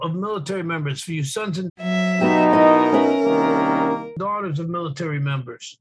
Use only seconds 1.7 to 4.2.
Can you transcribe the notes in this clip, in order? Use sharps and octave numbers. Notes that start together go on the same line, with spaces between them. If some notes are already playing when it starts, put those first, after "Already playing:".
F#3 E5
B2 B3 D#4 F#4 G4
E4 A#4 D#5
C#4 B4 E5
C2 D#3 A#3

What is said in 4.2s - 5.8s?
daughters of military members.